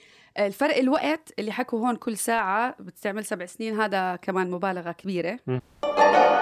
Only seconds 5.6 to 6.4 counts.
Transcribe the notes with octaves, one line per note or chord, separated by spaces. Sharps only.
D5
G#4 C5 D5 A5 A#5
F3 B3 F#5 A#5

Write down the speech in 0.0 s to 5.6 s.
الفرق الوقت اللي حكوا هون كل ساعة بتستعمل سبع سنين هذا كمان مبالغة كبيرة.